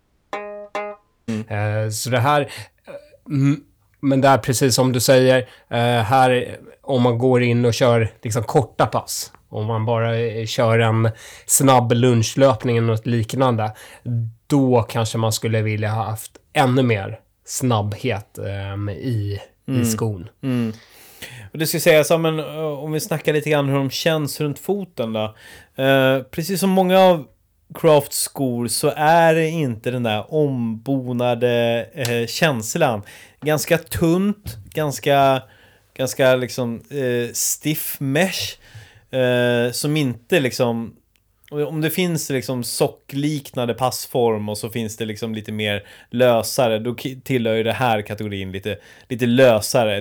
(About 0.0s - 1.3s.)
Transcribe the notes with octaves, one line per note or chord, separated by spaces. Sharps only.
G#3
G#3